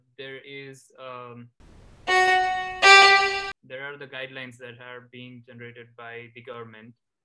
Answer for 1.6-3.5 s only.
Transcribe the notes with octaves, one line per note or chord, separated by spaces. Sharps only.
F#4
G4